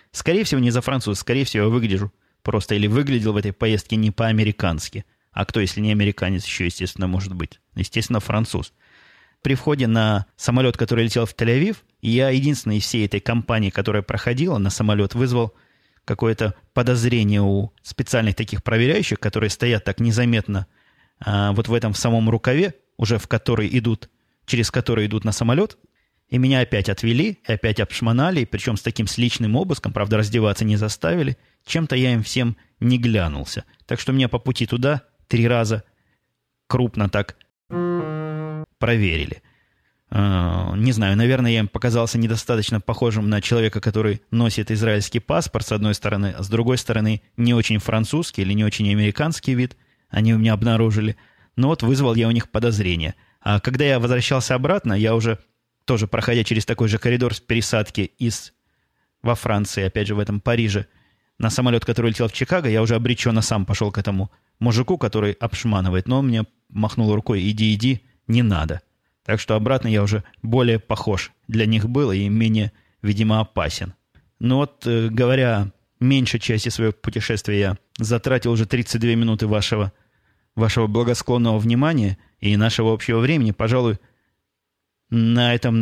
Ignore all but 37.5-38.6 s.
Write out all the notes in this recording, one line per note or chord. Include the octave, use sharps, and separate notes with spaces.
F3
D#3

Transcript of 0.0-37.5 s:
скорее всего, не за француза, скорее всего, я выгляжу просто или выглядел в этой поездке не по-американски. А кто, если не американец, еще, естественно, может быть? Естественно, француз. При входе на самолет, который летел в Тель-Авив, я единственный из всей этой компании, которая проходила на самолет, вызвал какое-то подозрение у специальных таких проверяющих, которые стоят так незаметно а, вот в этом в самом рукаве, уже в который идут, через который идут на самолет, и меня опять отвели, и опять обшмонали, причем с таким с личным обыском, правда, раздеваться не заставили. Чем-то я им всем не глянулся. Так что меня по пути туда три раза крупно так